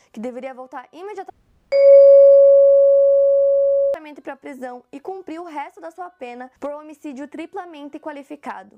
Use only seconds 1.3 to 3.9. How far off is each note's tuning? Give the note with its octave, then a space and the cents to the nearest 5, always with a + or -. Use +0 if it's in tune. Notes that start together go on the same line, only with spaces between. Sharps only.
C#5 +5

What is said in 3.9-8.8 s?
para a prisão e cumprir o resto da sua pena por homicídio triplamente qualificado.